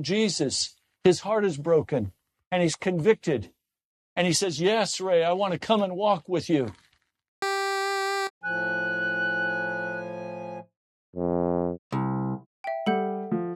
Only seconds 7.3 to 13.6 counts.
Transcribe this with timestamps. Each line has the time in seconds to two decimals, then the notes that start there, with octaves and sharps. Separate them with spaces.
7.42 G4
8.44 A2 F3 G#5 F#6
11.16 F2
11.92 C2
12.64 E5 G5
12.86 G3 A4 F#5 G6
13.31 F3